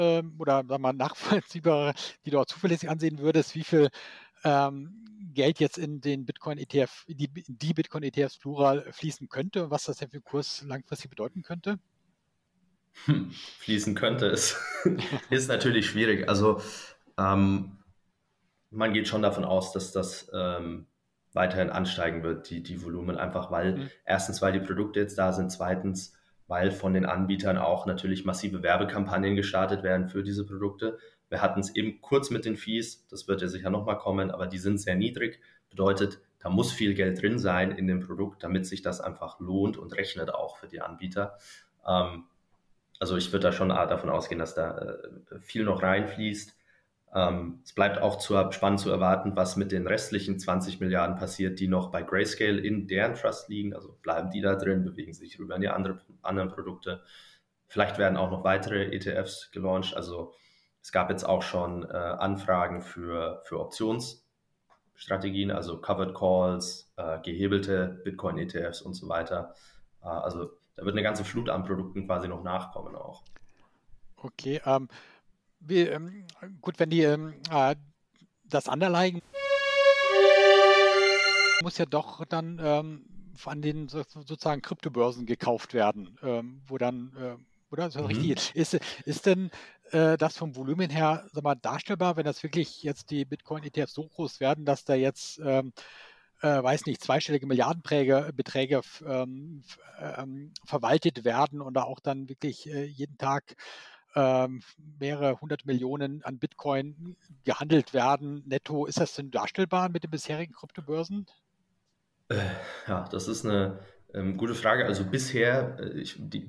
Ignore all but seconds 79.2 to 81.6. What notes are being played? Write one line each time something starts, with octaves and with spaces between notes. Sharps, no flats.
C#5
G4 D5
F6 C7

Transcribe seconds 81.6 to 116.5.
muss ja doch dann ähm, an den so, sozusagen Kryptobörsen gekauft werden, ähm, wo dann äh, oder ist das mhm. richtig? Ist, ist denn äh, das vom Volumen her sag mal, darstellbar, wenn das wirklich jetzt die Bitcoin-ETFs so groß werden, dass da jetzt ähm, äh, weiß nicht, zweistellige Milliardenbeträge Beträge, ähm, ähm, verwaltet werden und da auch dann wirklich äh, jeden Tag ähm, mehrere hundert Millionen an Bitcoin gehandelt werden. Netto, ist das denn darstellbar mit den bisherigen Kryptobörsen? Äh, ja, das ist eine ähm, gute Frage. Also bisher, äh, ich, die,